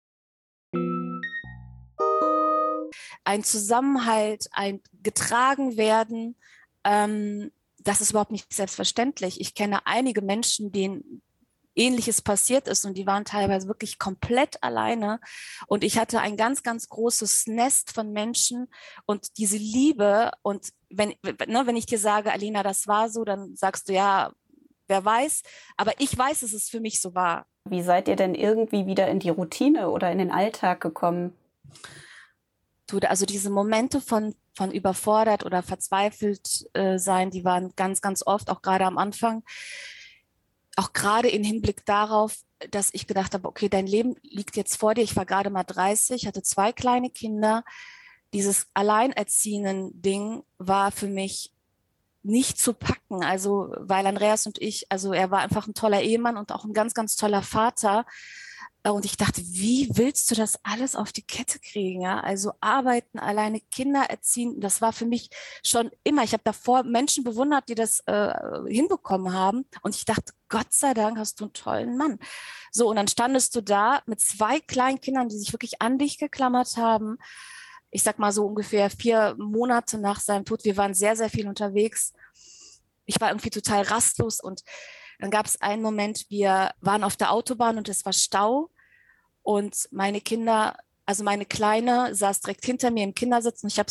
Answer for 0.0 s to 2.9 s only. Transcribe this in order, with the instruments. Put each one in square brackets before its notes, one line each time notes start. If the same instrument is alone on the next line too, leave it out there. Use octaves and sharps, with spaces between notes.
[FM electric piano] F3 B3 E6
A#6
B1
[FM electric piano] G4 A#4 [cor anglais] D#5
[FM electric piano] D#4 B4 C5